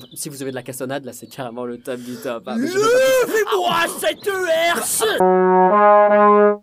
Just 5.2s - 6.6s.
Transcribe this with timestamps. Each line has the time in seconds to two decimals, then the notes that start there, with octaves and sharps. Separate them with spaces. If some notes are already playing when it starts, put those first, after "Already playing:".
Already playing: F#3
5.70 G#3
6.08 G#3